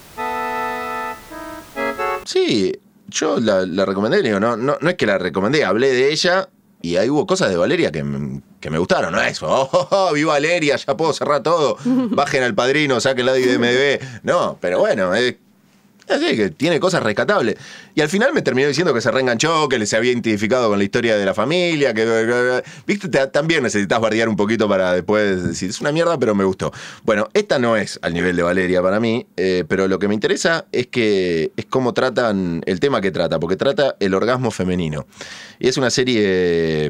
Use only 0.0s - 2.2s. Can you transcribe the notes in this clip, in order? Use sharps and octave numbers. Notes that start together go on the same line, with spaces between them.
B3 A4 E5 A5 D#6
D#4 E4
A#3 C#4 G#4 E5 G#5
F#4 G#4 A4 C#5 E6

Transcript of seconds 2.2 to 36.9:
sí, yo la, la recomendé, le digo, no, no, no es que la recomendé, hablé de ella y ahí hubo cosas de Valeria que, me- que me gustaron, no es, oh, oh, oh, vi Valeria, ya puedo cerrar todo, bajen al padrino, saquen la de. No, pero bueno, es así que tiene cosas rescatables. Y al final me terminó diciendo que se reenganchó, que se había identificado con la historia de la familia, que... Viste, Te- también necesitas bardear un poquito para después decir, es una mierda, pero me gustó. Bueno, esta no es al nivel de Valeria para mí, eh, pero lo que me interesa es que es cómo tratan el tema que trata, porque trata el orgasmo femenino. Y es una serie...